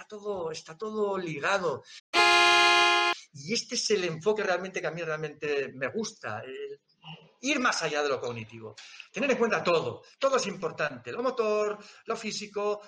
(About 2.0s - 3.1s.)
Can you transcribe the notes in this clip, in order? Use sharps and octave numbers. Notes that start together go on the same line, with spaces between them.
F4 G#4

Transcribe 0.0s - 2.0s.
todo, está todo ligado.